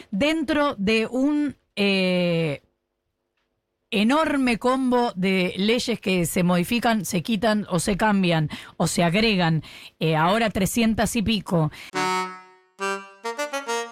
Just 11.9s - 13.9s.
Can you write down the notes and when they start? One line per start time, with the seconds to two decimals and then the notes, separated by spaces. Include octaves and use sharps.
11.95 D3 F#3
12.81 G3
13.25 A#3
13.38 D4
13.53 C#4
13.68 A#3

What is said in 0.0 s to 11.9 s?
Dentro de un... Eh, enorme combo de leyes que se modifican, se quitan o se cambian o se agregan, eh, ahora 300 y pico,